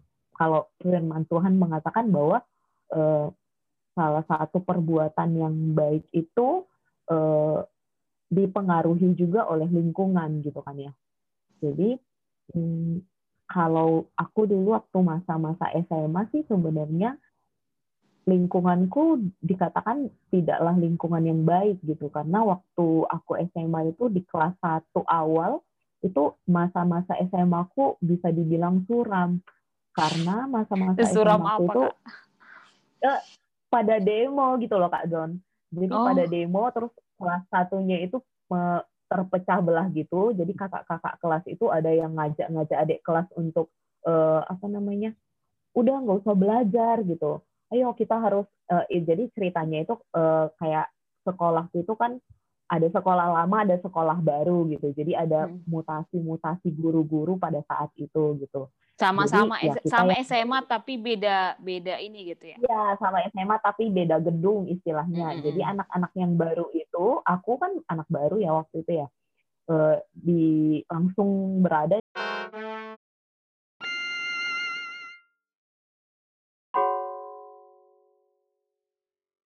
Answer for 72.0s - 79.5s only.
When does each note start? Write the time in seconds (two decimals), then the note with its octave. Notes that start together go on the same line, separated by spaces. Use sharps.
72.16 F#3 G#3 A3 F#4 A#4 C5
72.53 A3
73.82 F6 C7
76.74 F#4 G#4 C#5 F#5 B5 C6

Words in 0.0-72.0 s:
kalau firman Tuhan mengatakan bahwa eh, salah satu perbuatan yang baik itu eh, dipengaruhi juga oleh lingkungan gitu kan ya. Jadi hmm, kalau aku dulu waktu masa-masa SMA sih sebenarnya lingkunganku dikatakan tidaklah lingkungan yang baik gitu karena waktu aku SMA itu di kelas 1 awal itu masa-masa SMA aku bisa dibilang suram karena masa-masa Suram SMA apa, aku itu Kak? eh, pada demo gitu loh Kak Don. Jadi Oh. pada demo terus kelas satunya itu terpecah belah gitu. Jadi kakak-kakak kelas itu ada yang ngajak-ngajak adik kelas untuk eh, apa namanya? Udah nggak usah belajar gitu. Ayo kita harus eh, jadi ceritanya itu eh, kayak sekolah itu kan ada sekolah lama, ada sekolah baru gitu. Jadi ada Hmm. mutasi-mutasi guru-guru pada saat itu gitu. Sama-sama Jadi, ya sama SMA tapi beda beda ini gitu ya. Iya, sama SMA tapi beda gedung istilahnya. Mm-mm. Jadi anak-anak yang baru itu, aku kan anak baru ya waktu itu ya, eh, di langsung berada